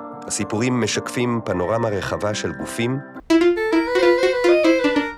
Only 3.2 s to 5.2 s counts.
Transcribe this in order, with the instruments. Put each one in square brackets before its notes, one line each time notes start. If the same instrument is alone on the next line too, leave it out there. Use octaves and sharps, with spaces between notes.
[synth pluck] E4
F4
[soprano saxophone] A4
[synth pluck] E4 [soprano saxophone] A#4
[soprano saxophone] B4
[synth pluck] F#4
[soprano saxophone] C5
[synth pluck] F4 [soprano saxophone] B4
[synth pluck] F#4 [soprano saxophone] C5
[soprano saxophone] B4
[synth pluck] F4 [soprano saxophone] D#5
[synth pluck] E4 [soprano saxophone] C5
[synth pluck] D4 [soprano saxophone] B4
[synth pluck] D4 [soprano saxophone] A#4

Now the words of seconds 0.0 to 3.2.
הסיפורים משקפים פנורמה רחבה של גופים,